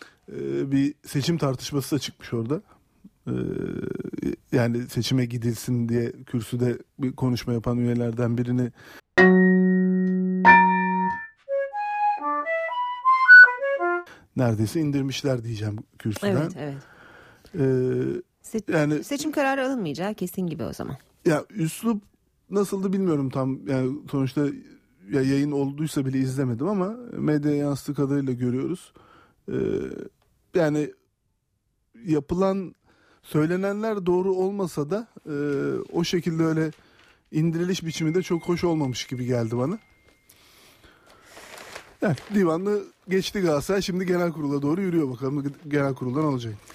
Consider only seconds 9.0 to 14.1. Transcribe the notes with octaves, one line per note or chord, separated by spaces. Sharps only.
F#3 A#6
A#5 A6 D7
C#5
G#5
D4
E5
B5
C6
F#6
B4
C#5
F4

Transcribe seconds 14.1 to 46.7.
neredeyse indirmişler diyeceğim kürsüden. Evet, evet. E, Se- yani Seçim kararı alınmayacağı kesin gibi o zaman. ya üslup nasıldı bilmiyorum tam. Yani sonuçta ya yayın olduysa bile izlemedim ama medyaya yansıtığı kadarıyla görüyoruz. Ee, yani yapılan söylenenler doğru olmasa da e, o şekilde öyle indiriliş biçimi de çok hoş olmamış gibi geldi bana. Yani divanlı geçti Galatasaray şimdi genel kurula doğru yürüyor bakalım genel kuruldan olacak.